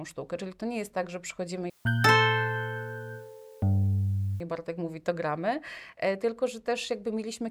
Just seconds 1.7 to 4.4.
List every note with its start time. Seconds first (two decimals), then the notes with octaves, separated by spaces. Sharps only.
1.85 A#2 F#6 G6
2.04 A4 C5
3.62 G2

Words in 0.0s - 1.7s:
sztukę, czyli to nie jest tak, że przychodzimy